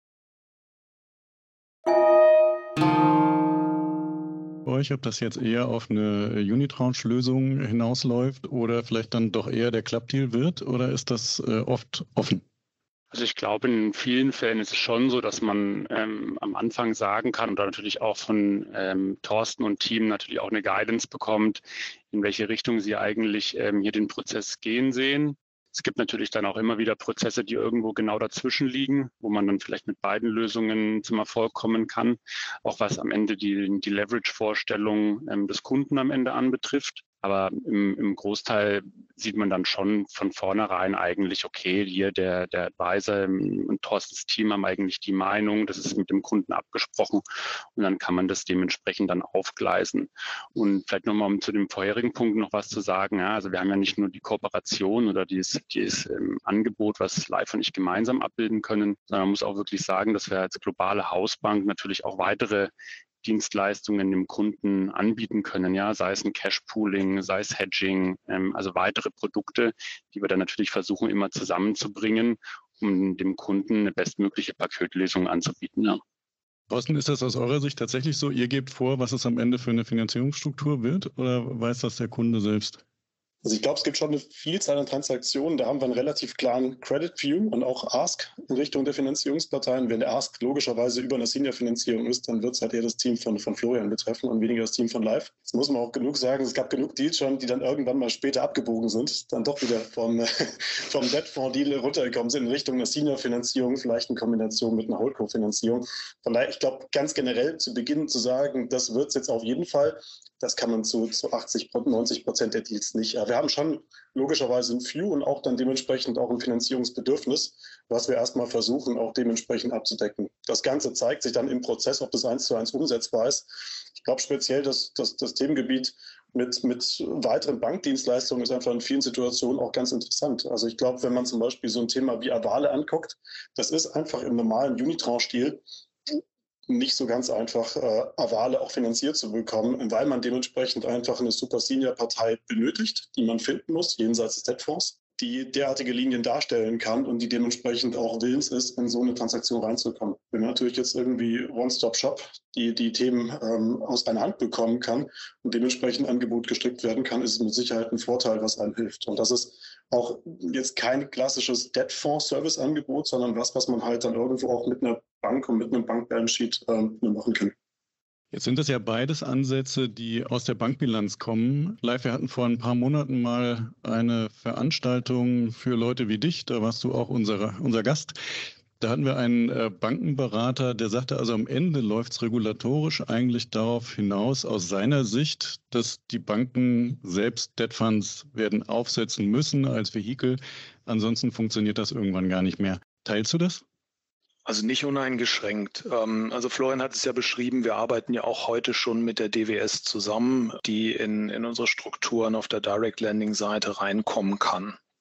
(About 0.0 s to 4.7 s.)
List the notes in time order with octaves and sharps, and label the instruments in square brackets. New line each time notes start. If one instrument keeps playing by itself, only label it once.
[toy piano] F4 E5 G#5 [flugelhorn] D#5
[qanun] D#3 F3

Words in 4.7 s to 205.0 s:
euch, ob das jetzt eher auf eine Unitranche-Lösung hinausläuft oder vielleicht dann doch eher der Club-Deal wird oder ist das äh, oft offen? Also ich glaube, in vielen Fällen ist es schon so, dass man ähm, am Anfang sagen kann und da natürlich auch von ähm, Thorsten und Team natürlich auch eine Guidance bekommt, in welche Richtung sie eigentlich ähm, hier den Prozess gehen sehen. Es gibt natürlich dann auch immer wieder Prozesse, die irgendwo genau dazwischen liegen, wo man dann vielleicht mit beiden Lösungen zum Erfolg kommen kann, auch was am Ende die, die Leverage-Vorstellung ähm, des Kunden am Ende anbetrifft. Aber im, im Großteil sieht man dann schon von vornherein eigentlich, okay, hier der, der Advisor und Thorstens Team haben eigentlich die Meinung, das ist mit dem Kunden abgesprochen und dann kann man das dementsprechend dann aufgleisen. Und vielleicht nochmal, um zu dem vorherigen Punkt noch was zu sagen, ja, also wir haben ja nicht nur die Kooperation oder dieses, dieses ähm, Angebot, was Live und ich gemeinsam abbilden können, sondern man muss auch wirklich sagen, dass wir als globale Hausbank natürlich auch weitere Dienstleistungen dem Kunden anbieten können, ja, sei es ein Cash-Pooling, sei es Hedging, ähm, also weitere Produkte, die wir dann natürlich versuchen immer zusammenzubringen, um dem Kunden eine bestmögliche Paketlösung anzubieten. Ja. Thorsten, ist das aus eurer Sicht tatsächlich so? Ihr gebt vor, was es am Ende für eine Finanzierungsstruktur wird oder weiß das der Kunde selbst? Also ich glaube, es gibt schon eine Vielzahl an Transaktionen. Da haben wir einen relativ klaren Credit View und auch Ask in Richtung der Finanzierungsparteien. Wenn der Ask logischerweise über eine Senior-Finanzierung ist, dann wird es halt eher das Team von, von Florian betreffen und weniger das Team von Live. Jetzt muss man auch genug sagen, es gab genug Deals schon, die dann irgendwann mal später abgebogen sind, dann doch wieder vom, vom Debt-Fonds-Deal runtergekommen sind in Richtung einer Senior-Finanzierung, vielleicht in Kombination mit einer Holdco-Finanzierung. Von daher, ich glaube, ganz generell zu Beginn zu sagen, das wird es jetzt auf jeden Fall das kann man zu, zu 80, 90 Prozent der Deals nicht. Wir haben schon logischerweise ein View und auch dann dementsprechend auch ein Finanzierungsbedürfnis, was wir erstmal versuchen, auch dementsprechend abzudecken. Das Ganze zeigt sich dann im Prozess, ob das eins zu eins umsetzbar ist. Ich glaube speziell, dass, dass das Themengebiet mit, mit weiteren Bankdienstleistungen ist einfach in vielen Situationen auch ganz interessant. Also ich glaube, wenn man zum Beispiel so ein Thema wie Avale anguckt, das ist einfach im normalen Unitranche-Stil nicht so ganz einfach, äh, Avale auch finanziert zu bekommen, weil man dementsprechend einfach eine Super Senior Partei benötigt, die man finden muss, jenseits des Debtfonds, die derartige Linien darstellen kann und die dementsprechend auch willens ist, in so eine Transaktion reinzukommen. Wenn man natürlich jetzt irgendwie One-Stop-Shop die, die Themen ähm, aus einer Hand bekommen kann und dementsprechend Angebot gestrickt werden kann, ist es mit Sicherheit ein Vorteil, was einem hilft. Und das ist auch jetzt kein klassisches Debt-Fonds-Service-Angebot, sondern was, was man halt dann irgendwo auch mit einer Bank und mit einem Bank-Balance-Sheet ähm, machen kann. Jetzt sind das ja beides Ansätze, die aus der Bankbilanz kommen. Live, wir hatten vor ein paar Monaten mal eine Veranstaltung für Leute wie dich. Da warst du auch unser, unser Gast. Da hatten wir einen äh, Bankenberater, der sagte, also am Ende läuft es regulatorisch eigentlich darauf hinaus, aus seiner Sicht, dass die Banken selbst Debt Funds werden aufsetzen müssen als Vehikel. Ansonsten funktioniert das irgendwann gar nicht mehr. Teilst du das? Also nicht uneingeschränkt. Ähm, also Florian hat es ja beschrieben, wir arbeiten ja auch heute schon mit der DWS zusammen, die in, in unsere Strukturen auf der Direct Landing Seite reinkommen kann.